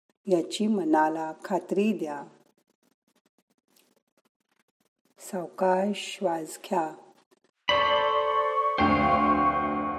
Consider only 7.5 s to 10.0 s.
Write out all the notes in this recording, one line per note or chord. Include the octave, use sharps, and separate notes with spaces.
A4 C5 D5 B5 C#6
F1 D2 C5 F5 G5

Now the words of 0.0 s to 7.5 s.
याची मनाला खात्री द्या. सावकाश श्वास घ्या.